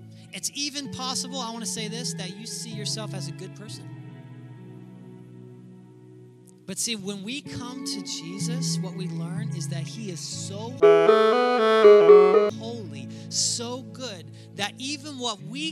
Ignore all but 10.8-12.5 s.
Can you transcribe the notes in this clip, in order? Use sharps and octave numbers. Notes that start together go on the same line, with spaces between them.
E3 G#4
A3 A4
B3
A3
G#3 G#4
E3
F#3 G#4
G#3 A4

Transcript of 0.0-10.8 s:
It's even possible, I want to say this, that you see yourself as a good person. But see, when we come to Jesus, what we learn is that He is so